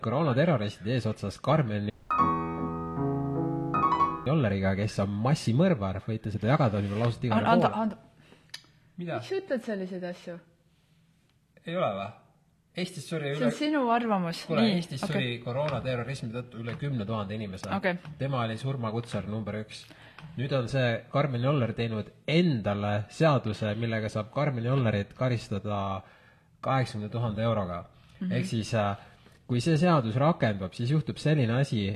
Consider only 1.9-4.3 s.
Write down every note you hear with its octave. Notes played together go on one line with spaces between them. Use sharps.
D#6
E2 C#6
E2
C#3
E3
D#2 D#6
C#6
B5
C#6